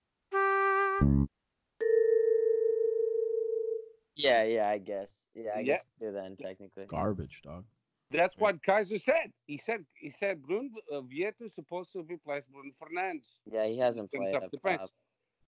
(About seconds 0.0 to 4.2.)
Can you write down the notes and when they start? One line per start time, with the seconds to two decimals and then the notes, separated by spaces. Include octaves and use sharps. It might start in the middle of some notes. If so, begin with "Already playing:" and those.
0.32 G4
1.01 C#2
1.81 A4 A#4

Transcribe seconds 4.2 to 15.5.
Yeah, yeah, I guess. Yeah, I Yeah. guess do then technically. Garbage, dog. That's what Keizer said. He said he said Bruno uh, Vietto is supposed to replace Bruno Fernandes. Yeah, he hasn't Brings played up up the bench.